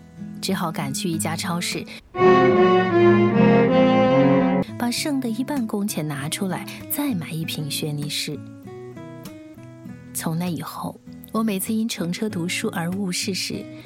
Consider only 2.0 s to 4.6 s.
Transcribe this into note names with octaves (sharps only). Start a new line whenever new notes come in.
C3 F3 G#3 F#4
A#2 F#3 F#4
A#2 G#3 F4
C3 F3 G#3 A#3
A#2 G#3 C4
C#3 F#3